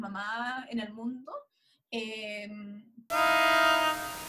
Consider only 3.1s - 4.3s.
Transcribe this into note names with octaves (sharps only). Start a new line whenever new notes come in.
D#4 E4 F5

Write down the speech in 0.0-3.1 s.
mamás en el mundo. Em,